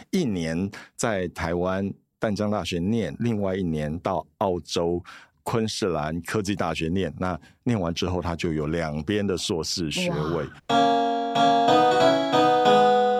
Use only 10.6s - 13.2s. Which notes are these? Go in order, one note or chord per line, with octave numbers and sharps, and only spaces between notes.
A#3 C#4
A#3 C#4
B3 D#4
F#4
C#4 E4
B3 D#4
G#3 B3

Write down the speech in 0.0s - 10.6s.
一年在台湾淡江大学念，另外一年到澳洲昆士兰科技大学念。那念完之后，他就有两边的硕士学位。